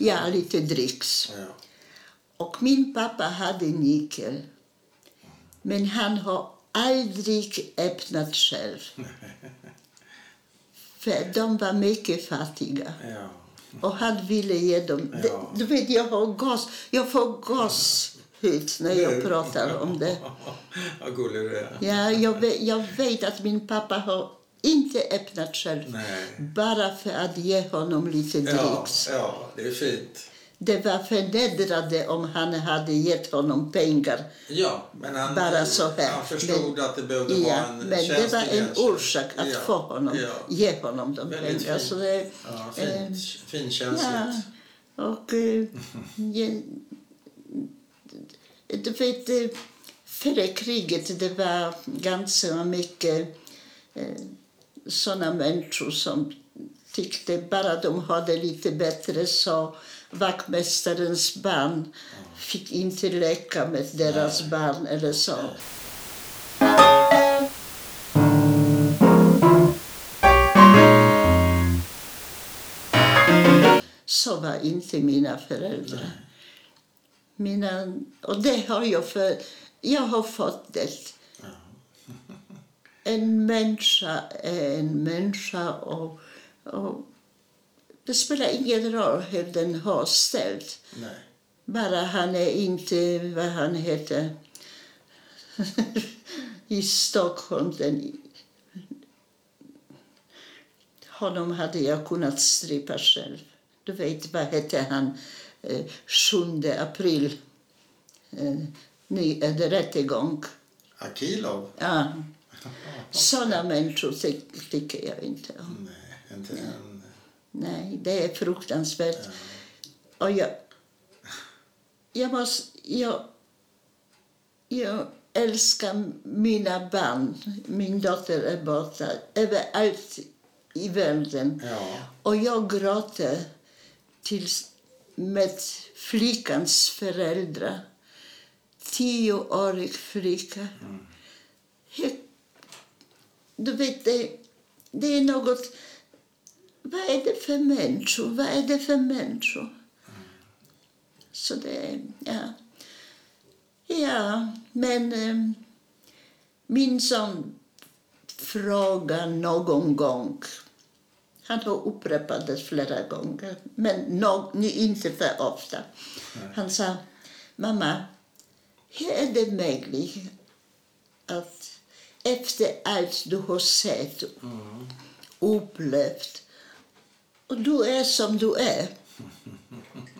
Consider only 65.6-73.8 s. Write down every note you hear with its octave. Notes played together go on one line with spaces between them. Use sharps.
G#2 C#4
C#3 C#5 A5 D#6
C#4 E5
A2 D3 D#3
F3 G#3 B3 C#4 A#4 C5
D2 E3 E4 F4 E5 B5
B1 G4 C#5 G5
A#2 G3 C#5 C6
A#2 G#3 C#4 D#4
F2
B1 G#2
C#5 D#6 G#6 C7
F3 D#4
D3 F3 C#4 C5
A3 C#4 D4 F#4 A#4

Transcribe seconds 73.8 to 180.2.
Så var inte mina föräldrar. Mina, och det har jag för... Jag har fått det. En människa är en människa och, och det spelar ingen roll hur den har ställt. Nej. Bara han är inte vad han heter i Stockholm. Den, honom hade jag kunnat strypa själv. Du vet, vad hette han? Eh, 7 april. Eh, ny eh, rättegång. Akilov? Ja. Såna människor ty tycker jag inte om. Nej, inte en... Nej, det är fruktansvärt. Och jag, jag, måste, jag, jag älskar mina barn. Min dotter är borta överallt i världen. Ja. Och jag gråter tills med flickans föräldrar. Tioårig flicka. He- Du vet, det, det är något... Vad är det för människor? Vad är det för människor? Så det är... Ja. Ja, men eh, min son frågar någon gång han har upprepat det flera gånger, men no, inte för ofta. Han sa, mamma, hur är det möjligt att efter allt du har sett, upplevt, och du är som du är,